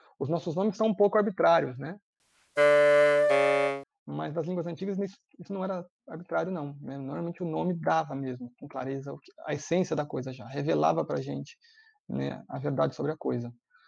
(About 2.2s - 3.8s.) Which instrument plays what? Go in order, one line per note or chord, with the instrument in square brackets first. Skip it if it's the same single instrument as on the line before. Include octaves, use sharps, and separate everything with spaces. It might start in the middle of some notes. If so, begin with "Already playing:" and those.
[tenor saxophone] D3 [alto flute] D5
[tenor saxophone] C#3